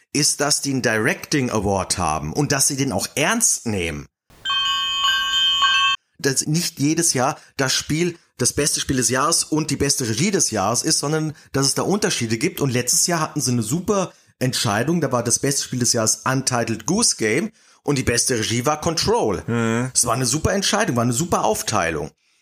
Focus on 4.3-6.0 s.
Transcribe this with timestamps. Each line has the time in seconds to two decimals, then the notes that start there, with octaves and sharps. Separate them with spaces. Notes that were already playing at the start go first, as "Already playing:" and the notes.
4.45 C#6 G6 G7
4.65 F#7
5.04 C#6 G6 F#7
5.33 G7
5.62 C#6 G6 F#7
5.74 E7